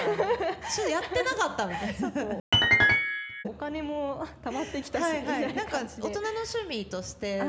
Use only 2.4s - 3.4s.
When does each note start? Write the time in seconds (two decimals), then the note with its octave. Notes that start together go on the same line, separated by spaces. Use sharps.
2.53 F#7
2.62 A#6
2.71 C7
2.80 G#6
2.89 C#7